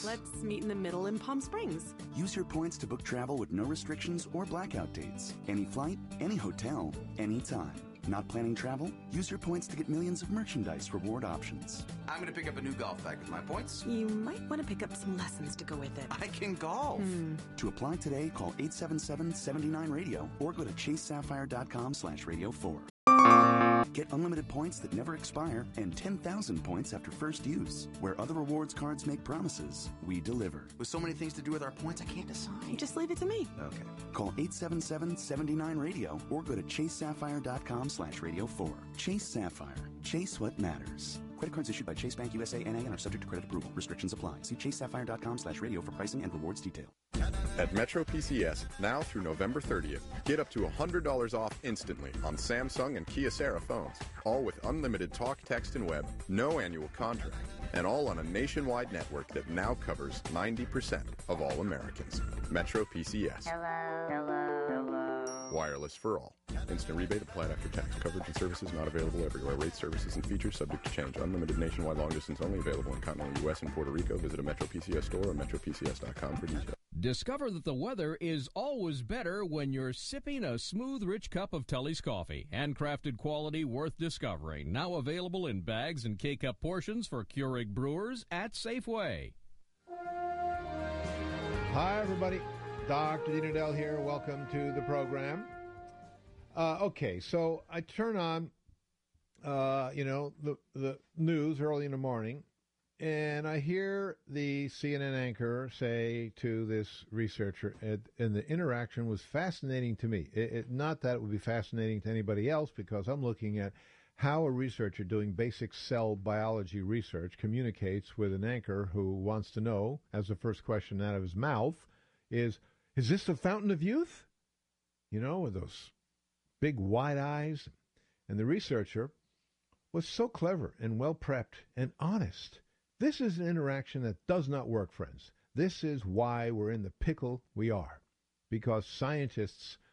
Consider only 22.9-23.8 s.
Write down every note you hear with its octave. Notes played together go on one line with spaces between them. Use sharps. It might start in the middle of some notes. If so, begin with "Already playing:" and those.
C4 D6
C#6
A#2
D6
A#2
A#2